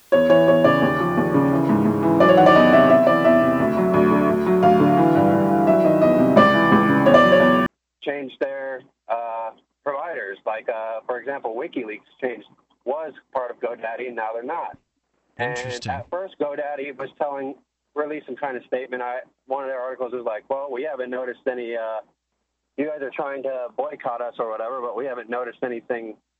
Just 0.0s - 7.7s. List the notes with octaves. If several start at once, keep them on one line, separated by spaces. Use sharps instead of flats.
E2 C#5
E3 C#5
E2 C#5
C#3 D5
D#2
F3
D#2
C#3
E3
G#2
G#2
E3
F#3 D5
C#5
D#3 F#5
D5
E2 D#5
C3 E5
E2 E5
E3 D5
E2 E5
C3
D2
F#3
D2
D3
D2
F#3
D2 F5
D3
E3
G2
G2
E3
F#3 E5
D#3 D#5
E2 D#5
C3
C#2 D5
E3
C#2
C#3
E2 C#5
D5
F#3
C#5
E2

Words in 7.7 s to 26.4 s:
changed their uh, providers. Like, uh, for example, WikiLeaks changed was part of GoDaddy, and now they're not. And at first, GoDaddy was telling, released some kind of statement. I one of their articles was like, "Well, we haven't noticed any. Uh, you guys are trying to boycott us or whatever, but we haven't noticed anything